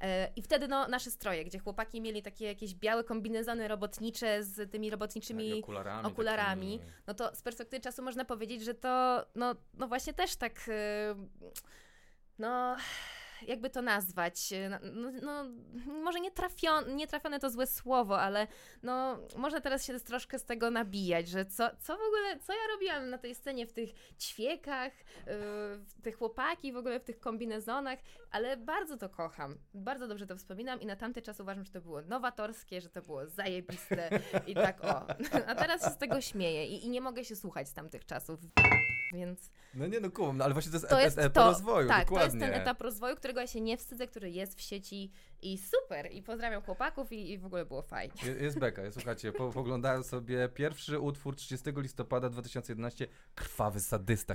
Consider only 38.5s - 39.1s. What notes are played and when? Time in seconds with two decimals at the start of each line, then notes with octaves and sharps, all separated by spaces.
38.57 E7
38.64 C#7
38.72 C7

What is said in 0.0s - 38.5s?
I wtedy no, nasze stroje, gdzie chłopaki mieli takie jakieś białe kombinezony robotnicze z tymi robotniczymi Tak, okularami. okularami. takimi. no to z perspektywy czasu można powiedzieć, że to no, no właśnie też tak e, no jakby to nazwać, no, no, no może nie, trafione, nie trafione to złe słowo, ale no można teraz się troszkę z tego nabijać, że co, co w ogóle, co ja robiłam na tej scenie w tych ćwiekach, yy, w tych chłopaki, w ogóle w tych kombinezonach, ale bardzo to kocham, bardzo dobrze to wspominam i na tamty czas uważam, że to było nowatorskie, że to było zajebiste i tak o. A teraz się z tego śmieję i, i nie mogę się słuchać z tamtych czasów,